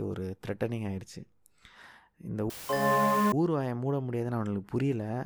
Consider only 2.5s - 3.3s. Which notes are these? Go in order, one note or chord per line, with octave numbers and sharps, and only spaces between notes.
C#3 G#3 C6 A6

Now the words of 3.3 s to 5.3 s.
ஊர் வாயை மூட முடியாதுன்னு அவனுக்கு புரியல.